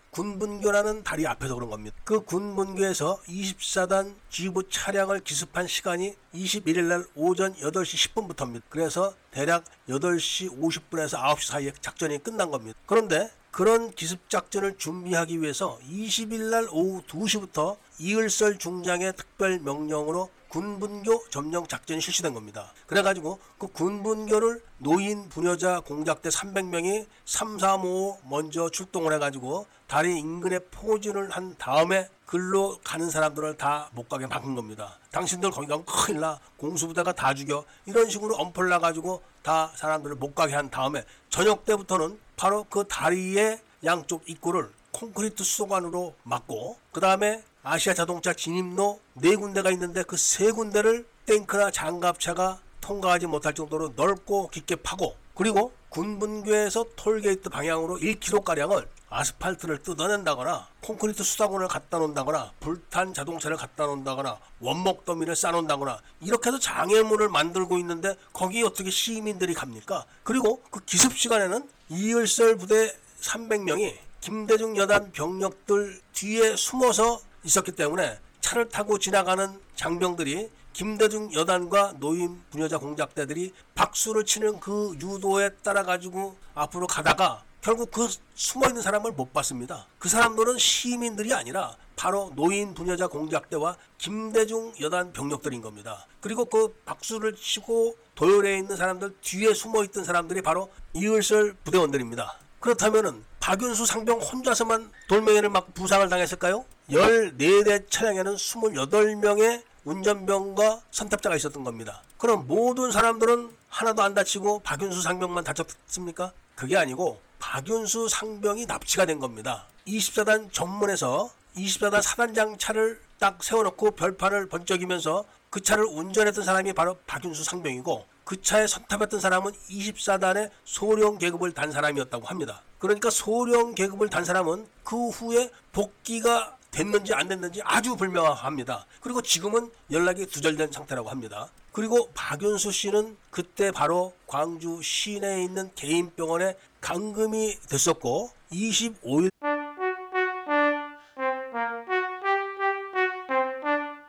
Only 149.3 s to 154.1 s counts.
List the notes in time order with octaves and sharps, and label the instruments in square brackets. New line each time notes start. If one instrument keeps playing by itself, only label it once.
[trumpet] D4
F#4
F#4
D4
C4
A#3
F#4
G4
G4
F#4
C4
D4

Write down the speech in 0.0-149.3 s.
군분교라는 다리 앞에서 그런 겁니다. 그 군분교에서 24단 G부 차량을 기습한 시간이 21일 날 오전 8시 10분부터입니다. 그래서 대략 8시 50분에서 9시 사이에 작전이 끝난 겁니다. 그런데 그런 기습작전을 준비하기 위해서 20일 날 오후 2시부터 이을설 중장의 특별 명령으로 군분교 점령 작전이 실시된 겁니다. 그래가지고 그 군분교를 노인 부녀자 공작대 300명이 3, 3, 5 먼저 출동을 해가지고 다리 인근에 포진을 한 다음에 글로 가는 사람들을 다못 가게 막은 겁니다. 당신들 거기 가면 큰일 나. 공수부대가 다 죽여. 이런 식으로 엄포를 놔가지고 다 사람들을 못 가게 한 다음에 저녁 때부터는 바로 그 다리의 양쪽 입구를 콘크리트 수도관으로 막고 그 다음에 아시아 자동차 진입로 네 군데가 있는데 그세 군데를 탱크나 장갑차가 통과하지 못할 정도로 넓고 깊게 파고 그리고 군분교에서 톨게이트 방향으로 1km가량을 아스팔트를 뜯어낸다거나 콘크리트 수도관을 갖다 놓는다거나 불탄 자동차를 갖다 놓는다거나 원목 더미를 쌓아놓는다거나 이렇게 해서 장애물을 만들고 있는데 거기 어떻게 시민들이 갑니까? 그리고 그 기습 시간에는 이을설 부대 300명이 김대중 여단 병력들 뒤에 숨어서 있었기 때문에 차를 타고 지나가는 장병들이 김대중 여단과 노인 부녀자 공작대들이 박수를 치는 그 유도에 따라 가지고 앞으로 가다가 결국 그 숨어 있는 사람을 못 봤습니다. 그 사람들은 시민들이 아니라 바로 노인 부녀자 공작대와 김대중 여단 병력들인 겁니다. 그리고 그 박수를 치고 도열에 있는 사람들 뒤에 숨어 있던 사람들이 바로 이을설 부대원들입니다. 그렇다면은 박윤수 상병 혼자서만 돌멩이를 막 부상을 당했을까요? 14대 차량에는 28명의 운전병과 선탑자가 있었던 겁니다. 그럼 모든 사람들은 하나도 안 다치고 박윤수 상병만 다쳤습니까? 그게 아니고 박윤수 상병이 납치가 된 겁니다. 24단 전문에서 24단 사단장 차를 딱 세워놓고 별판을 번쩍이면서 그 차를 운전했던 사람이 바로 박윤수 상병이고 그 차에 선탑했던 사람은 24단의 소령 계급을 단 사람이었다고 합니다. 그러니까 소령 계급을 단 사람은 그 후에 복귀가 됐는지 안 됐는지 아주 불명합니다. 그리고 지금은 연락이 두절된 상태라고 합니다. 그리고 박윤수 씨는 그때 바로 광주 시내에 있는 개인 병원에 감금이 됐었고 25일